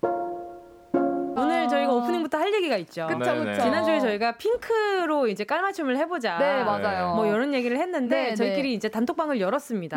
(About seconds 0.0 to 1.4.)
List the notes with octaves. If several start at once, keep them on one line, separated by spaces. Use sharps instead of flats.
F4 A#4 C#5 F5
C#4 F4 C#5 F5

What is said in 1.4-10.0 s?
아, 오늘 저희가 오프닝부터 할 얘기가 있죠. 그쵸, 네네. 그쵸. 지난주에 저희가 핑크로 이제 깔맞춤을 해보자. 네, 맞아요. 뭐 이런 얘기를 했는데 네, 저희끼리 네. 이제 단톡방을 열었습니다.